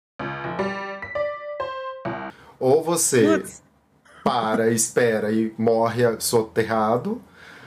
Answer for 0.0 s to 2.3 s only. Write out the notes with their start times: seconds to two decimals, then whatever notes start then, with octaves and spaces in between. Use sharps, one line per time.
0.19 C#2
0.44 F1
0.59 G3
1.02 B6
1.15 D5
1.60 C5
2.05 C2